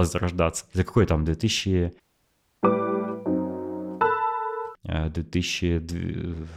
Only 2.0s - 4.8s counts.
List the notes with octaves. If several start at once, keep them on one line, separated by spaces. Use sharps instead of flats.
A2 G3 B4 D6
F#2 C4 D#4
A4 A#4 A5 B5 E6 F#6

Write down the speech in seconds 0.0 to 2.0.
зарождаться. Это какой там 2000...